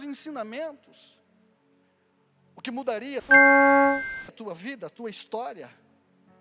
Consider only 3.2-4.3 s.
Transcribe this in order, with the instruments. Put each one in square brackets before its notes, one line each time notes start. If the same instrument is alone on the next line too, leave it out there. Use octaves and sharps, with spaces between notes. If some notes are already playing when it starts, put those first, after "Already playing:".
[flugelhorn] C#4 [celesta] G6 C7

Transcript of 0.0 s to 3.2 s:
ensinamentos. O que mudaria